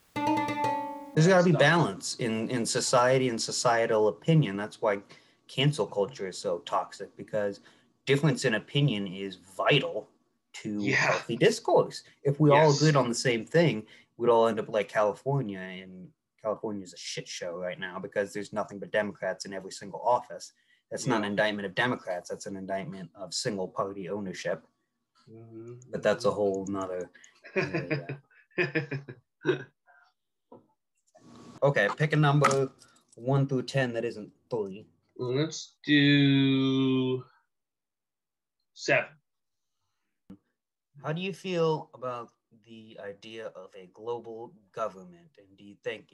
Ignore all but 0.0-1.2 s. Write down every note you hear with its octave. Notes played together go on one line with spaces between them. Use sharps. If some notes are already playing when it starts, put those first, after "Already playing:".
D4
D#4
D4
D4
C#4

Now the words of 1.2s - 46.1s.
There's got to be balance in in society and societal opinion. That's why cancel culture is so toxic because difference in opinion is vital to yeah. healthy discourse. If we yes. all agreed on the same thing, we'd all end up like California, and California is a shit show right now because there's nothing but Democrats in every single office. That's yeah. not an indictment of Democrats. That's an indictment of single party ownership. Mm-hmm. But that's a whole nother. okay, pick a number one through ten that isn't three. Let's do seven. How do you feel about the idea of a global government? And do you think